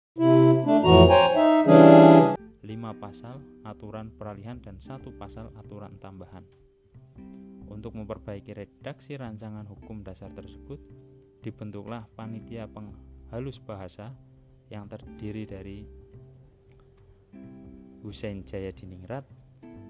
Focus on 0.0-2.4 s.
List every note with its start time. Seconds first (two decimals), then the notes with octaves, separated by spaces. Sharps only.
0.18 C3 E4
0.65 A3 D4
0.84 F2 A2 E3 F#4 A#5
1.09 C5 C#5 G5 G#5 A#5
1.36 D#4 E5
1.67 C#3 E3 G3 C#4 D4 G#4